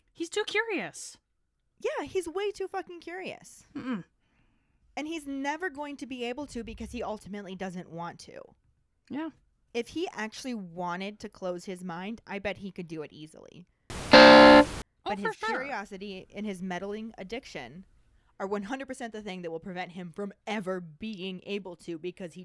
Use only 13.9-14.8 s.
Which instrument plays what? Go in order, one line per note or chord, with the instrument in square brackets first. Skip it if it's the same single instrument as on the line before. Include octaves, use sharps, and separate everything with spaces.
[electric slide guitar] D4 C5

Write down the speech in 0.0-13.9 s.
He's too curious. Yeah, he's way too fucking curious. Mm-mm. And he's never going to be able to because he ultimately doesn't want to. Yeah. If he actually wanted to close his mind, I bet he could do it easily.